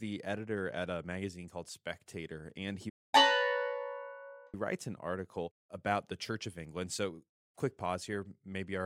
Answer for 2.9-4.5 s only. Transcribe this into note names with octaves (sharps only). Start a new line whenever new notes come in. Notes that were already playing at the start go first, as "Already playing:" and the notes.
B4 C#5 A5 A#5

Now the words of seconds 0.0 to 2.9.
the editor at a magazine called Spectator, and he